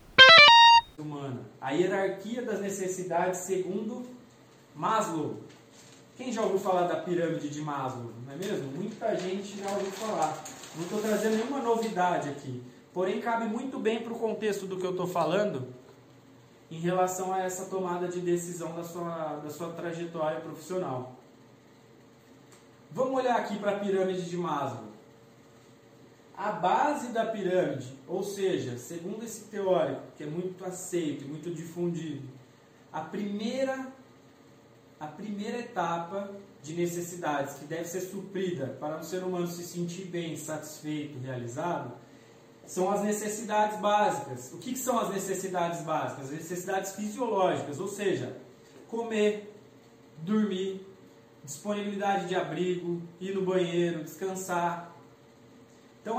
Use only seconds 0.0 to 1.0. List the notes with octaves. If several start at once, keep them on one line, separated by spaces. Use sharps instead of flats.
C5
E5
D5
A#5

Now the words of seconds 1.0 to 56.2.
humanas. A hierarquia das necessidades segundo Maslow. Quem já ouviu falar da pirâmide de Maslow? Não é mesmo? Muita gente já ouviu falar. Não estou trazendo nenhuma novidade aqui. Porém, cabe muito bem para o contexto do que eu estou falando em relação a essa tomada de decisão da sua, da sua trajetória profissional. Vamos olhar aqui para a pirâmide de Maslow. A base da pirâmide, ou seja, segundo esse teórico, que é muito aceito e muito difundido, a primeira, a primeira etapa de necessidades que deve ser suprida para o ser humano se sentir bem, satisfeito, realizado, são as necessidades básicas. O que, que são as necessidades básicas? As necessidades fisiológicas, ou seja, comer, dormir, disponibilidade de abrigo, ir no banheiro, descansar. Então,